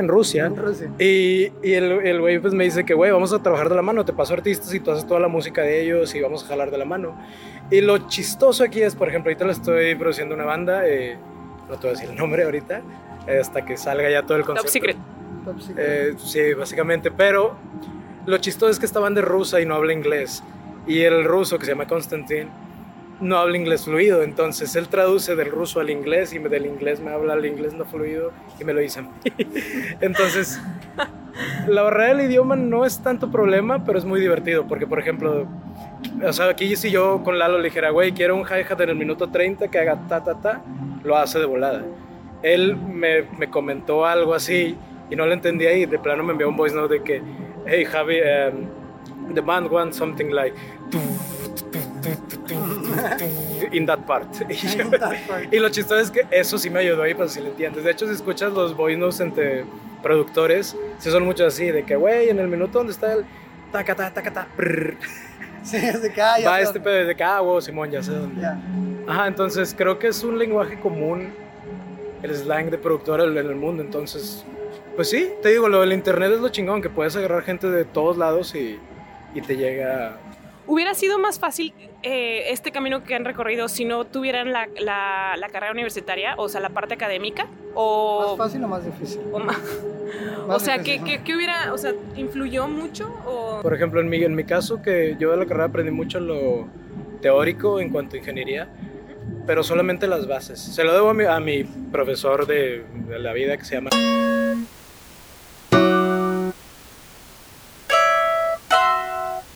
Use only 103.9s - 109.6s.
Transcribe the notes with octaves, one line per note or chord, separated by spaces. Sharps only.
A#3 C#5
F#3 E4 D6 F#6
C#5 D5 E5
F#4 E5 C6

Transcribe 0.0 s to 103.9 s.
en Rusia. Y, y el güey pues me dice que, güey, vamos a trabajar de la mano, te paso artistas y tú haces toda la música de ellos y vamos a jalar de la mano. Y lo chistoso aquí es, por ejemplo, ahorita le estoy produciendo una banda, eh, no te voy a decir el nombre ahorita, hasta que salga ya todo el concepto. Top Secret. Top secret. Eh, sí, básicamente, pero lo chistoso es que esta banda es rusa y no habla inglés. Y el ruso, que se llama Konstantin, no habla inglés fluido, entonces él traduce del ruso al inglés y del inglés me habla al inglés no fluido y me lo dice a mí. entonces, la barrera del idioma no es tanto problema, pero es muy divertido, porque por ejemplo, o sea, aquí si yo con Lalo le dijera, güey, quiero un hi-hat en el minuto 30 que haga ta, ta, ta, lo hace de volada. Él me, me comentó algo así y no lo entendía y de plano me envió un voice note de que, hey Javi, um, the band wants something like in that part. y lo chistoso es que eso sí me ayudó ahí, pues si le entiendes. De hecho, si escuchas los voice notes entre productores, sí son muchos así, de que, güey, en el minuto donde está el taca, taca, taca, taca, Sí, es de acá, Va este pedo de acá, wow, Simón, ya sé dónde. Ajá, entonces creo que es un lenguaje común el slang de productor en el mundo, entonces, pues sí, te digo, lo del internet es lo chingón, que puedes agarrar gente de todos lados y, y te llega ¿Hubiera sido más fácil eh, este camino que han recorrido si no tuvieran la, la, carrera universitaria, o sea, la parte académica? O, ¿Más fácil o más difícil? O, más, o sea, ¿qué, ¿qué, hubiera, o sea, influyó mucho? O? Por ejemplo, en mi, en mi caso, que yo de la carrera aprendí mucho lo teórico en cuanto a ingeniería, pero solamente las bases. Se lo debo a mi, a mi profesor de, de la vida que se llama